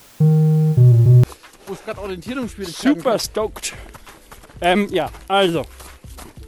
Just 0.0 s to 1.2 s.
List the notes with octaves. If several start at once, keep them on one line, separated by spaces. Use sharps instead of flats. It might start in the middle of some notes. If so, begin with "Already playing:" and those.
D#3
B2
A#2
B2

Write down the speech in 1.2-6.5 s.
es gerade Orientierungsschwierigkeiten Super stoked. Ähm, ja, also.